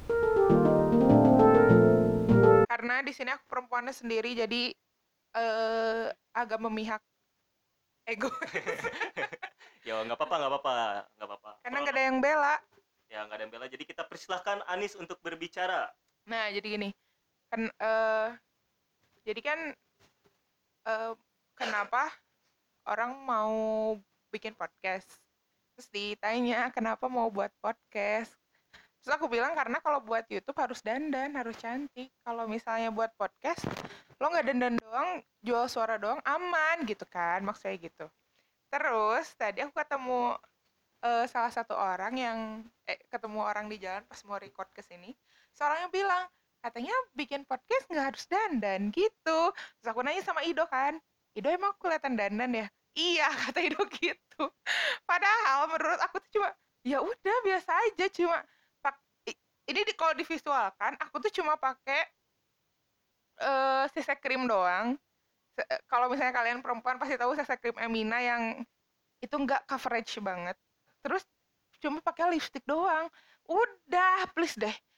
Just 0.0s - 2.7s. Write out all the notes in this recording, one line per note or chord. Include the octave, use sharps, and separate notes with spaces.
A#4
A4
G4
D#3 G3 A#3 F4
D#4
A#3
C4
A#2 A3 D4
C4
A4
A#4
A#2 F3 A3
A#2 G3 A#3 A#4
A4